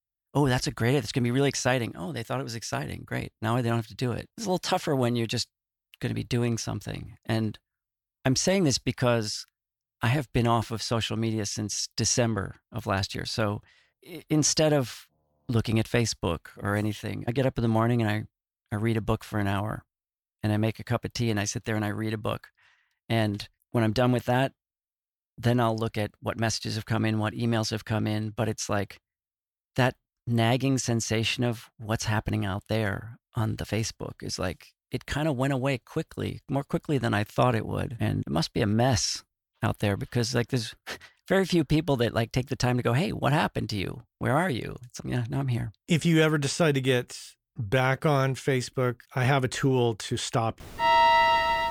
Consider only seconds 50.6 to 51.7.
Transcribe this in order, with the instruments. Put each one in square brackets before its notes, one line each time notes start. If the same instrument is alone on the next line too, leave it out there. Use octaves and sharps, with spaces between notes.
[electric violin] E5 A#5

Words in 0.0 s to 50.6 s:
Oh, that's a great, idea. it's going to be really exciting. Oh, they thought it was exciting. Great. Now they don't have to do it. It's a little tougher when you're just going to be doing something. And I'm saying this because I have been off of social media since December of last year. So instead of looking at Facebook or anything, I get up in the morning and I, I read a book for an hour and I make a cup of tea and I sit there and I read a book. And when I'm done with that, then I'll look at what messages have come in, what emails have come in. But it's like that nagging sensation of what's happening out there on the Facebook is like, it kind of went away quickly, more quickly than I thought it would. And it must be a mess out there because like there's very few people that like take the time to go, Hey, what happened to you? Where are you? It's like, yeah, no, I'm here. If you ever decide to get back on Facebook, I have a tool to stop